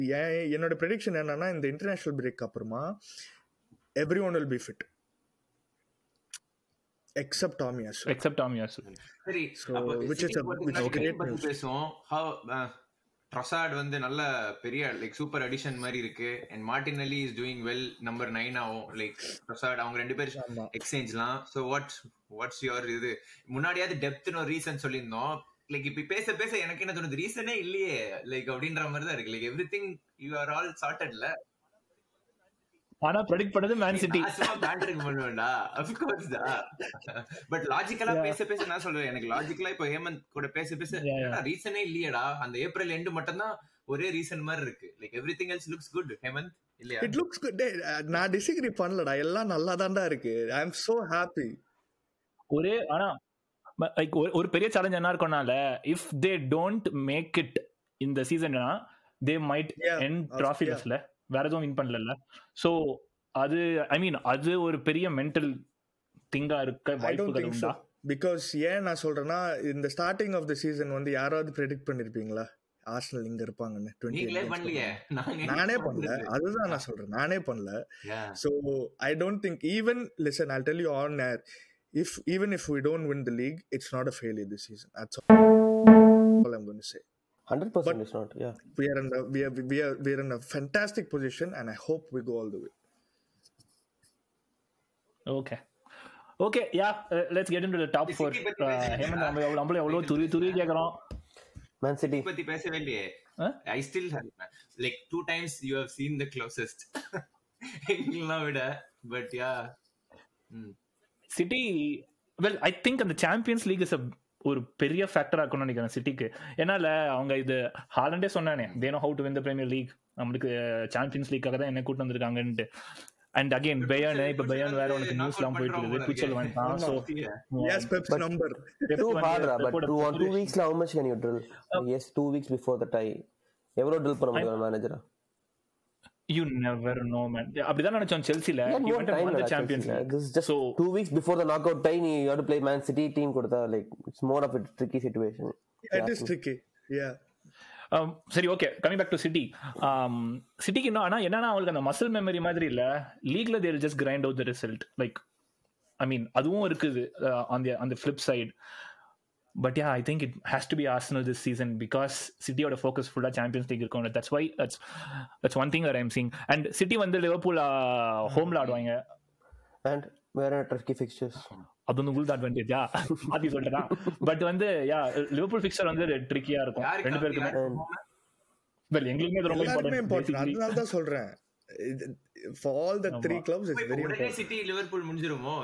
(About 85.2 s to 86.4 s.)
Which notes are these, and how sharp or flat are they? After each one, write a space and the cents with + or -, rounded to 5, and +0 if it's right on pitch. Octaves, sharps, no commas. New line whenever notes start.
A3 +0
A3 +5